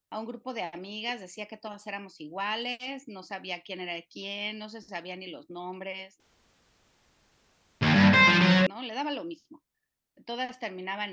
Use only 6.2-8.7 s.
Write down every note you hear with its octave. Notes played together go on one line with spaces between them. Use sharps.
D#2
G2
C5
F3
F#3